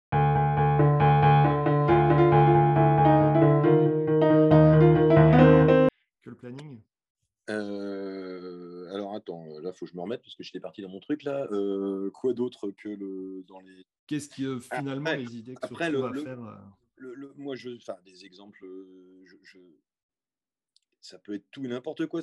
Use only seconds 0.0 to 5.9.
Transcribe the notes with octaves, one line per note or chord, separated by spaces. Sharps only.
D2
D2
D2
D3
D2
D2
D3
D3
D2 F4
D3
F4
D2
F4
D2
D2 E4
D2
D#4
D2
E4
D3
D#3 F4
D#3
D#3
D#4
D#3
D#2 D#4
D#3
F4
D#3
E4
D#2
B3
D#3 C4
D#3
C4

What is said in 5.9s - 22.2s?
que le planning? Alors attends, là il faut que je me remette parce que j'étais parti dans mon truc là. quoi d'autre que le dans les. Qu'est-ce qui finalement les idées que après, le, faire moi, je, enfin, des exemples, euh, je, ça peut être tout et n'importe quoi.